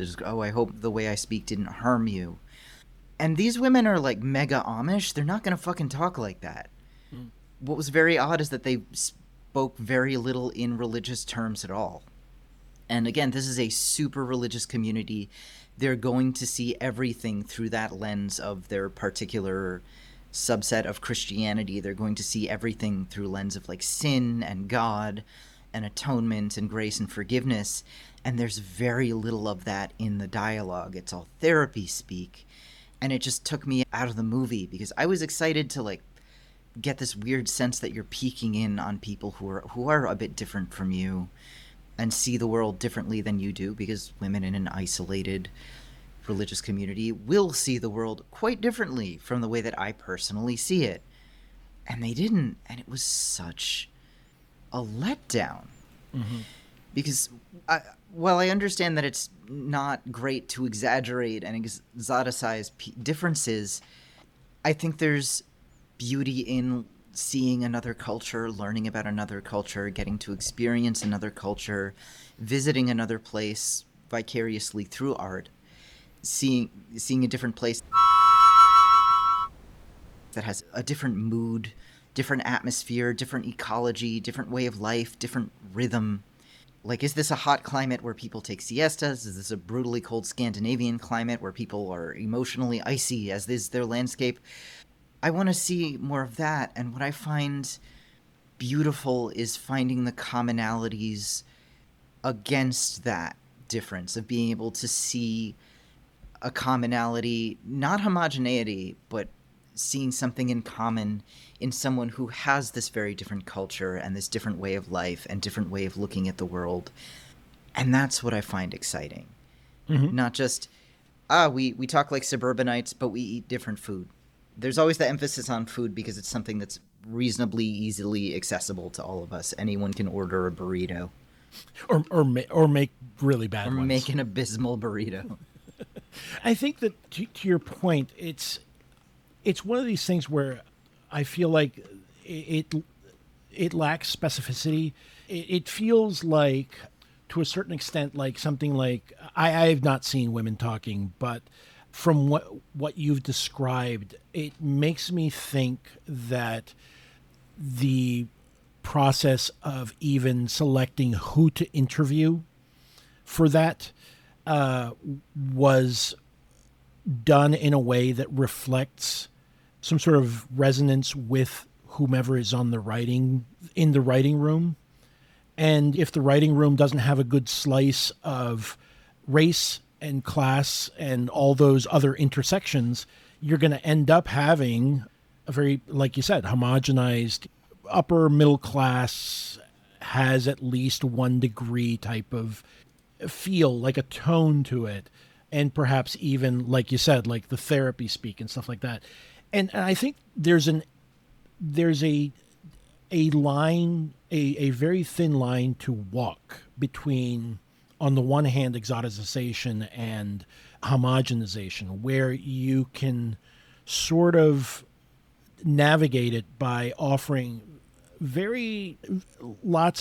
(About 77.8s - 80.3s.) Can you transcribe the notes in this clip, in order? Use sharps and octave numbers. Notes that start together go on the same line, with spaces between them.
B5 C#6 E6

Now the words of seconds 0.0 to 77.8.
just oh, I hope the way I speak didn't harm you. And these women are like mega Amish. They're not going to fucking talk like that. Mm. What was very odd is that they spoke very little in religious terms at all. And again, this is a super religious community. They're going to see everything through that lens of their particular subset of Christianity. They're going to see everything through lens of like sin and God and atonement and grace and forgiveness. And there's very little of that in the dialogue. It's all therapy speak. And it just took me out of the movie because I was excited to like get this weird sense that you're peeking in on people who are who are a bit different from you and see the world differently than you do because women in an isolated religious community will see the world quite differently from the way that I personally see it. And they didn't, and it was such a letdown. Mm-hmm. Because I, while I understand that it's not great to exaggerate and exoticize p- differences, I think there's beauty in seeing another culture, learning about another culture, getting to experience another culture, visiting another place vicariously through art, seeing seeing a different place